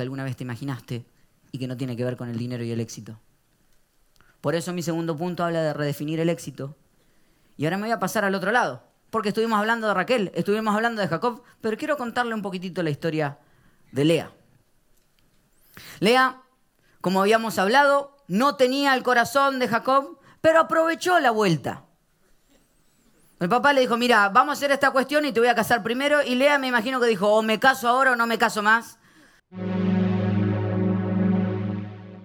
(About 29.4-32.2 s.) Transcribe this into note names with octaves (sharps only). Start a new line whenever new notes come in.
G#2 F#3